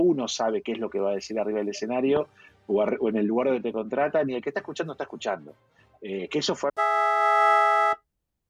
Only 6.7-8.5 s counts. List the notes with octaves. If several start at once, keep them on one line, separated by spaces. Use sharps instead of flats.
G#4 E5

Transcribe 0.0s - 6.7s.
uno sabe qué es lo que va a decir arriba del escenario o, en el lugar donde te contratan y el que está escuchando está escuchando. Eh, que eso fue